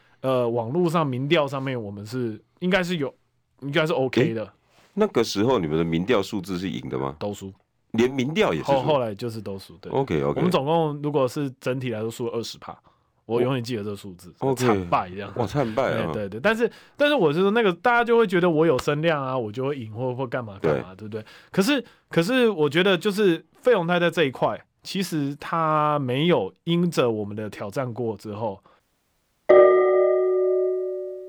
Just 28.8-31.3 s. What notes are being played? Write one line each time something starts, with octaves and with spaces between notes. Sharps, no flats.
F#4 D5 D#5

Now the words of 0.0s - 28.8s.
呃网络上民调上面，我们是应该是有，应该是 OK 的。那个时候你们的民调数字是赢的吗？都输，连民调也是。后后来就是都输，对。OK OK，我们总共如果是整体来说输了二十趴。我永远记得这个数字，惨败这样。哇，惨败 啊！对对，但是但是我是说那个大家就会觉得我有声量啊，我就会赢或或干嘛干嘛，对不对？可是可是我觉得就是费永泰在这一块，其实他没有因着我们的挑战过之后